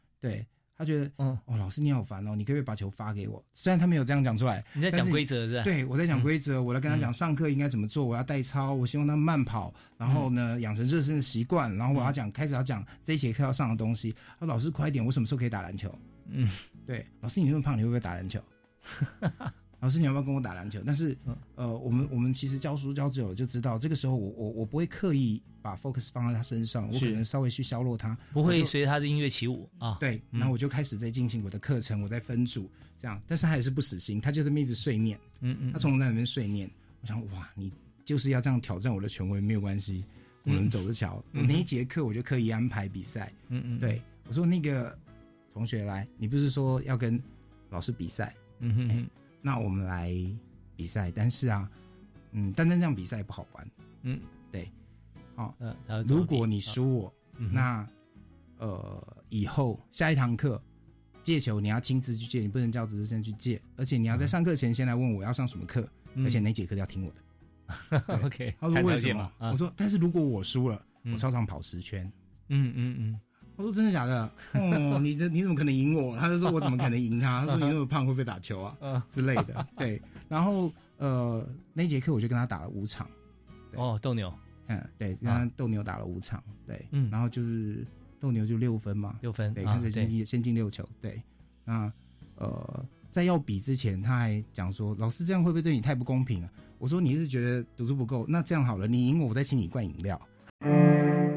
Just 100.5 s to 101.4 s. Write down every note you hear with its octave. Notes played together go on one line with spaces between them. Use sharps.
D3 F3